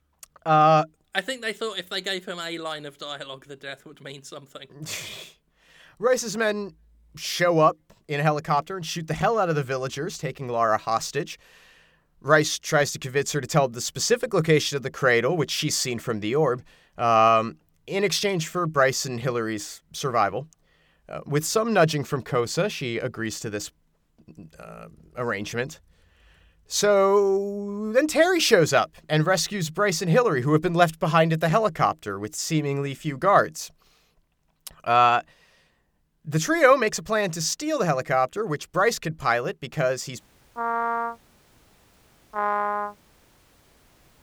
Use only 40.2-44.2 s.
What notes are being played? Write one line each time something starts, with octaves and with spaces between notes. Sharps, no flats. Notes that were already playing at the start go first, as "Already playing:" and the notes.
A#3
G#3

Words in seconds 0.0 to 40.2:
Uh, I think they thought if they gave him a line of dialogue, the death would mean something. Reiss's men show up in a helicopter and shoot the hell out of the villagers, taking Lara hostage. Reiss tries to convince her to tell the specific location of the cradle, which she's seen from the orb, um, in exchange for Bryce and Hillary's survival. Uh, with some nudging from Kosa, she agrees to this uh, arrangement. So then Terry shows up and rescues Bryce and Hillary, who have been left behind at the helicopter with seemingly few guards. Uh, the trio makes a plan to steal the helicopter, which Bryce could pilot because he's